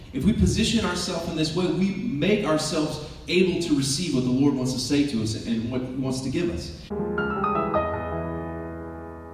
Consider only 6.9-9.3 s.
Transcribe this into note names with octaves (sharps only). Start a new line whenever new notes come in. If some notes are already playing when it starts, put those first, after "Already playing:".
Already playing: D#2 G3 G#3
F3
C#2 F6
E6
G3
D#6
E3 E5 E6
E2 D#5 D#6
E2
E3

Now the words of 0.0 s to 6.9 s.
If we position ourselves in this way, we make ourselves able to receive what the Lord wants to say to us and what He wants to give us.